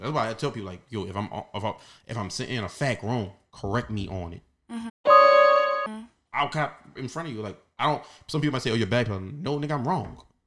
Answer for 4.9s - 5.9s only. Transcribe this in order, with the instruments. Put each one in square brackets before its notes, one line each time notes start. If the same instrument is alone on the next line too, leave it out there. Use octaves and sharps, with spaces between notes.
[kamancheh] C#5 [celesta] D5 C6 D#6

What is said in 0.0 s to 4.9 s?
That's why I tell people like, yo, if I'm if I'm if I'm saying a fact wrong, correct me on it.